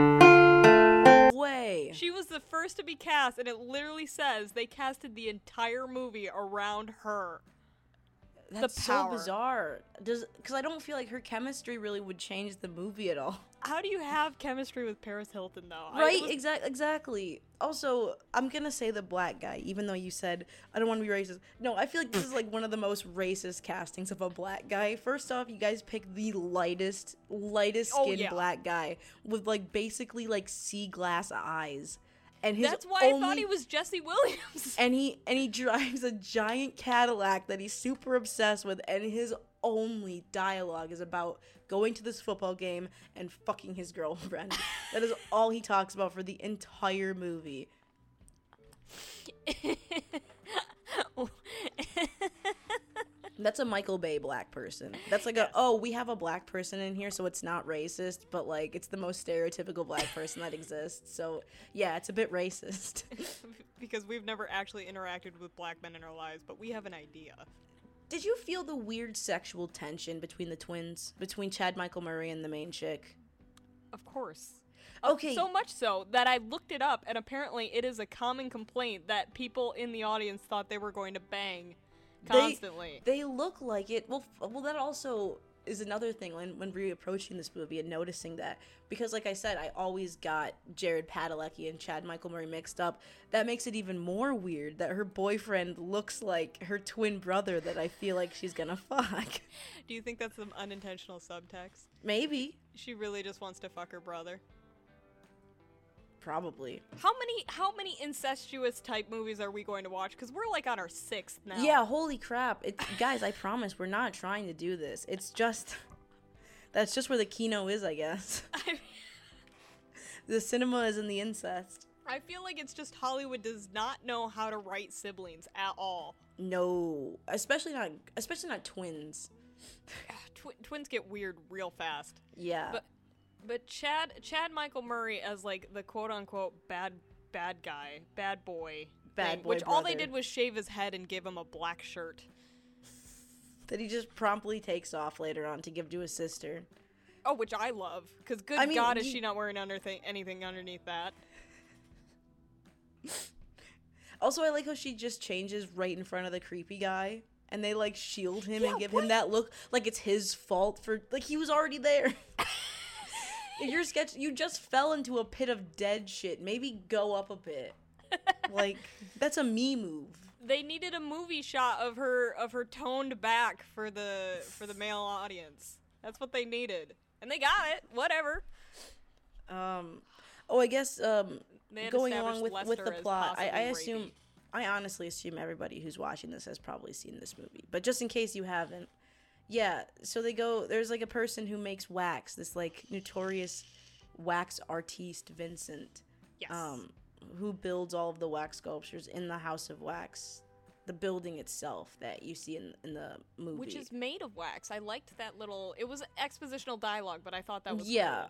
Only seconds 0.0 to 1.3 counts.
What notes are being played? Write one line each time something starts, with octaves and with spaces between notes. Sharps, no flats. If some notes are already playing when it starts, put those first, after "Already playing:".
Already playing: D3
F4
A3
C4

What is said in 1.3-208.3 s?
way. She was the first to be cast, and it literally says they casted the entire movie around her. That's so power. bizarre. Does because I don't feel like her chemistry really would change the movie at all. How do you have chemistry with Paris Hilton though? Right? was- Exactly. Exactly. Also, I'm gonna say the black guy, even though you said I don't want to be racist. No, I feel like this is like one of the most racist castings of a black guy. First off, you guys pick the lightest, lightest Oh, skinned yeah. black guy with like basically like sea glass eyes, and his That's why I thought he was Jesse Williams. and he and he drives a giant Cadillac that he's super obsessed with, and his only dialogue is about going to this football game and fucking his girlfriend. that is all he talks about for the entire movie. That's a Michael Bay black person. That's like a oh, we have a black person in here, so it's not racist, but like it's the most stereotypical black person that exists. So yeah, it's a bit racist. because we've never actually interacted with black men in our lives, but we have an idea. Did you feel the weird sexual tension between the twins, between Chad Michael Murray and the main chick? Of course. Oh, okay, So much so that I looked it up, and apparently it is a common complaint that people in the audience thought they were going to bang constantly. They, they look like it. Well, well, that also is another thing when when reapproaching this movie and noticing that because, like I said, I always got Jared Padalecki and Chad Michael Murray mixed up. That makes it even more weird that her boyfriend looks like her twin brother that I feel like she's gonna fuck. Do you think that's some unintentional subtext? Maybe, She really just wants to fuck her brother. Probably. How many how many incestuous type movies are we going to watch? Because we're like on our sixth now. Yeah, holy crap. It's guys, I promise we're not trying to do this. It's just That's just where the kino is, I guess. the cinema is in the incest. I feel like it's just Hollywood does not know how to write siblings at all. No, especially not especially not twins. Tw- twins get weird real fast. Yeah. But but Chad Chad Michael Murray as like the quote unquote bad bad guy, bad boy. Bad thing, boy which all they did was shave his head and give him a black shirt. that he just promptly takes off later on to give to his sister. Oh, which I love, because good I mean, God, is she not wearing under anything underneath that? Also, I like how she just changes right in front of the creepy guy, and they like shield him Yeah, and give what? him that look like it's his fault for like he was already there. if you're sketch, you just fell into a pit of dead shit. Maybe go up a bit. like that's a me move. They needed a movie shot of her of her toned back for the for the male audience. That's what they needed, and they got it. Whatever. Um, oh, I guess um, going along with with the plot, I, I assume, rapey. I honestly assume everybody who's watching this has probably seen this movie. But just in case you haven't, yeah. So they go. There's like a person who makes wax. This like notorious wax artiste, Vincent, Yes. um, who builds all of the wax sculptures in the House of Wax, the building itself that you see in in the movie. Which is made of wax. I liked that little. It was expositional dialogue, but I thought that was yeah.